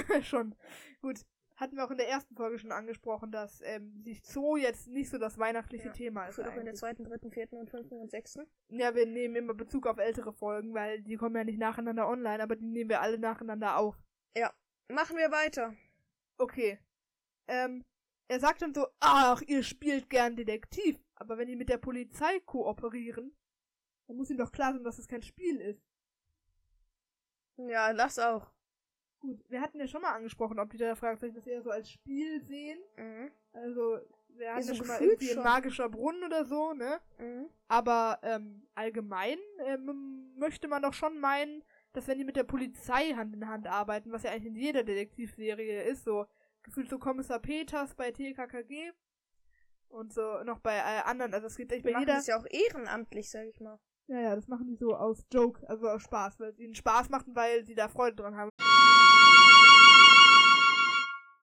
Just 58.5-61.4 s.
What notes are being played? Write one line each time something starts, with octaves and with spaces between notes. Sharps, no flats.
C#6 F6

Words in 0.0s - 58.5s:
schon. Gut. Hatten wir auch in der ersten Folge schon angesprochen, dass ähm, die Zoo jetzt nicht so das weihnachtliche Ja, Thema ist. Auch in der eigentlich. zweiten, dritten, vierten und fünften und sechsten. Ja, wir nehmen immer Bezug auf ältere Folgen, weil die kommen ja nicht nacheinander online, aber die nehmen wir alle nacheinander auf. Ja. Machen wir weiter. Okay. Ähm, er sagt dann so, ach, ihr spielt gern Detektiv, aber wenn die mit der Polizei kooperieren, dann muss ihm doch klar sein, dass es kein Spiel ist. Ja, das auch. Gut, wir hatten ja schon mal angesprochen, ob die da Fragezeichen das eher so als Spiel sehen. Mhm. Also, wir hatten so ja schon mal irgendwie ein schon. magischer Brunnen oder so, ne? Mhm. Aber ähm, allgemein ähm, möchte man doch schon meinen, dass wenn die mit der Polizei Hand in Hand arbeiten, was ja eigentlich in jeder Detektivserie ist, so gefühlt so Kommissar Peters bei TKKG und so noch bei äh, anderen, also es gibt echt bei jeder. das ja auch ehrenamtlich, sag ich mal. Ja, ja, das machen die so aus Joke, also aus Spaß, weil es ihnen Spaß macht und weil sie da Freude dran haben.